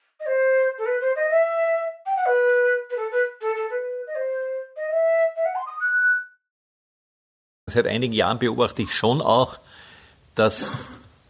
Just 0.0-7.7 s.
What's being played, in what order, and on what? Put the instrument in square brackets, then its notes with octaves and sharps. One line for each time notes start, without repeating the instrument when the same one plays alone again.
[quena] D#5
C5
A4
B4
C5
D#5
E5
G5
F#5
B4
B4
A4
B4
A4
A4
B4
D#5
C5
D#5
E5
E5
F#5
C6
D#6
F#6